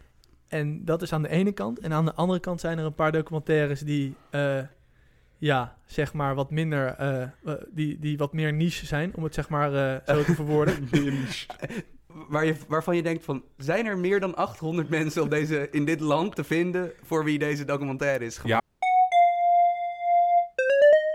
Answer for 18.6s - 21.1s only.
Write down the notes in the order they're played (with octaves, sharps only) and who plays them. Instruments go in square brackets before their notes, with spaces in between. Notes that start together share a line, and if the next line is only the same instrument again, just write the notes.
[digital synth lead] F#5
F5
C5
C#5
D5
D#5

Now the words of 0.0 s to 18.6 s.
En dat is aan de ene kant. En aan de andere kant zijn er een paar documentaires die, eh, ja, zeg maar wat minder, eh, eh, die, die wat meer niche zijn, om het zeg maar eh, zo te verwoorden. Waar je, waarvan je denkt van, zijn er meer dan 800 mensen op deze, in dit land te vinden voor wie deze documentaire is gemaakt?